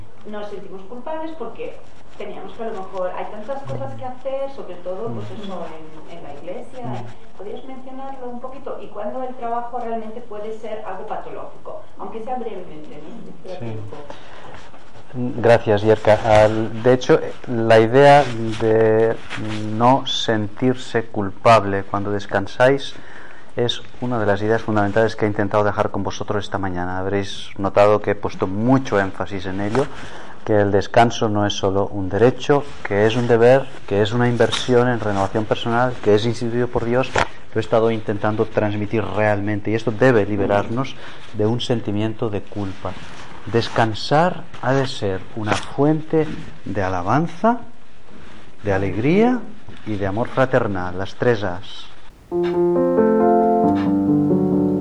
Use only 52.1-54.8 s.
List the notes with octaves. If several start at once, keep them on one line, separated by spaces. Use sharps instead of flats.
F3
F3
C4
A3
F4
F4
G2
G2
D3
F#3
G2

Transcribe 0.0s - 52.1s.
nos sentimos culpables porque teníamos que a lo mejor hay tantas cosas que hacer, sobre todo pues eso en, la iglesia. ¿Podrías mencionarlo un poquito? Y cuando el trabajo realmente puede ser algo patológico, aunque sea brevemente, Gracias, Yerka. De hecho, la idea de no sentirse culpable cuando descansáis es una de las ideas fundamentales que he intentado dejar con vosotros esta mañana. Habréis notado que he puesto mucho énfasis en ello, que el descanso no es solo un derecho, que es un deber, que es una inversión en renovación personal, que es instituido por Dios. Lo he estado intentando transmitir realmente y esto debe liberarnos de un sentimiento de culpa. Descansar ha de ser una fuente de alabanza, de alegría y de amor fraternal, las tres As.